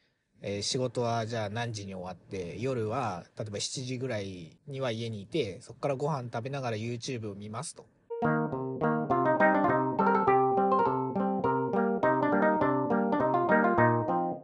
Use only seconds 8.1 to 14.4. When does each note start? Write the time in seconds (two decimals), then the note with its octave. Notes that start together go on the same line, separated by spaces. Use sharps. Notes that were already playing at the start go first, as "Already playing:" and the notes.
Already playing: A#4
8.22 D#3 A#3
8.52 C3
8.81 D#3 A#3
9.10 C3 F4
9.26 D#4
9.40 G3 C4 D#4
9.55 D4
9.64 F4
9.68 C3 D#4
9.99 G3 C4 A4
10.07 A#4
10.15 A4
10.27 C3 G4
10.57 G3 C4
10.72 C5
10.79 A#4
10.86 C3 A4
11.16 G3 C4
11.44 C3 A#4
11.73 G3 A#3
12.03 C3 D#4
12.23 D4
12.32 G3 A#3
12.42 D#4
12.61 C3 D4
12.90 G3 A#3
13.12 D4
13.20 C3 D#4
13.34 F4
13.49 G3 A#3 D#4
13.64 F4
13.78 A#2 D#4
14.08 F3 C4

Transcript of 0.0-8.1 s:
えー仕事はじゃあ何時に終わって、夜は、例えば7時ぐらいには家にいて、そこからご飯食べながら YouTube を見ますと。